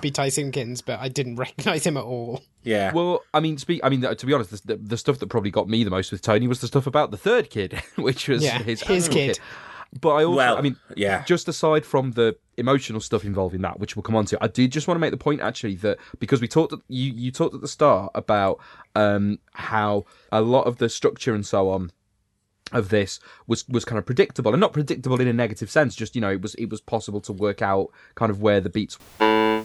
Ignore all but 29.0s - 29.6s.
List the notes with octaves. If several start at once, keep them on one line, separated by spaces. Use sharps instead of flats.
A2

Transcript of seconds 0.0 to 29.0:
be Ty Simpkins, but I didn't recognize him at all. Yeah. Well, I mean, speak. I mean, to be honest, the, the stuff that probably got me the most with Tony was the stuff about the third kid, which was Yeah, his, his actual kid. But I also, Well, I mean, yeah. just aside from the emotional stuff involving that, which we'll come on to, I do just want to make the point actually that because we talked, at, you you talked at the start about um, how a lot of the structure and so on of this was was kind of predictable and not predictable in a negative sense just you know it was it was possible to work out kind of where the beats